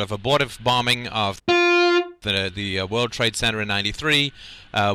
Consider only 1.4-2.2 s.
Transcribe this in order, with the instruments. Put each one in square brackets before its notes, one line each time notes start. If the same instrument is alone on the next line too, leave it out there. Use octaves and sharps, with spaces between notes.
[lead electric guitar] F4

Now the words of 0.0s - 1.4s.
of abortive bombing of